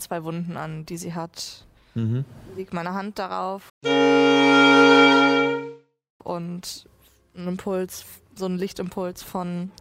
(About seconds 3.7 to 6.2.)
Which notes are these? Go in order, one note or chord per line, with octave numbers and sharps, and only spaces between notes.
C#3 A#4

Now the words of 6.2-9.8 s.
und ein Impuls, so ein Lichtimpuls von